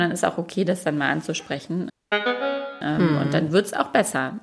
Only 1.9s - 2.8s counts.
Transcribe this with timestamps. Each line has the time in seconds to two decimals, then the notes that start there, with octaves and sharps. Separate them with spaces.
2.12 G#3
2.26 B3
2.41 C#4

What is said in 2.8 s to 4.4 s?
Ähm, mhm. Und dann wird es auch besser.